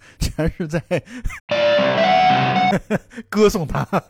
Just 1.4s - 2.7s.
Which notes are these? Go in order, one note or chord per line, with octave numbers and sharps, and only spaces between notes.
A2 D5
G3 C4
E5
E2 F#5
C3 G3 C4
F#5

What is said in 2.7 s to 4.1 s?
歌颂他。